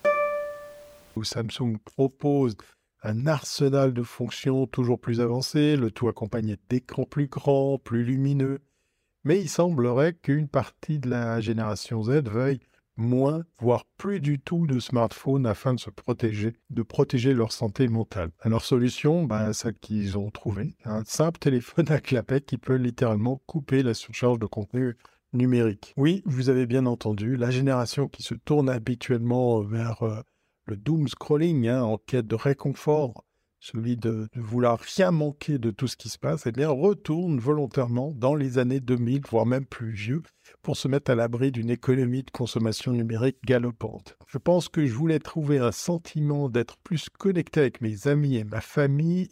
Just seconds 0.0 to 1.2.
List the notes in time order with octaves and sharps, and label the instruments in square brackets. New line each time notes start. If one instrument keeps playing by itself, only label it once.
[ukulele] D5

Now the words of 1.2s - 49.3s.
ou Samsung propose un arsenal de fonctions toujours plus avancé, le tout accompagné d'écrans plus grands, plus lumineux, mais il semblerait qu'une partie de la génération Z veuille moins, voire plus du tout de smartphones afin de se protéger, de protéger leur santé mentale. Alors solution, bah, celle qu'ils ont trouvé, un simple téléphone à clapet qui peut littéralement couper la surcharge de contenu numérique. Oui, vous avez bien entendu, la génération qui se tourne habituellement vers euh, le doom scrolling hein, en quête de réconfort celui de, vouloir rien manquer de tout ce qui se passe, eh bien, retourne volontairement dans les années 2000, voire même plus vieux, pour se mettre à l'abri d'une économie de consommation numérique galopante. Je pense que je voulais trouver un sentiment d'être plus connecté avec mes amis et ma famille,